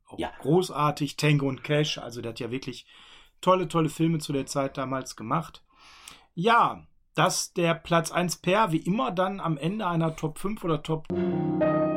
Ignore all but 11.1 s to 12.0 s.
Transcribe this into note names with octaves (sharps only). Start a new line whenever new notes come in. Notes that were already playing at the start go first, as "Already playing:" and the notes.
Already playing: F#2 F3
D#3
D#3 D#5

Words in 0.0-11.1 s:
Auch ja. großartig, Tango und Cash. Also der hat ja wirklich tolle, tolle Filme zu der Zeit damals gemacht. Ja, dass der Platz 1 Per wie immer dann am Ende einer Top 5 oder Top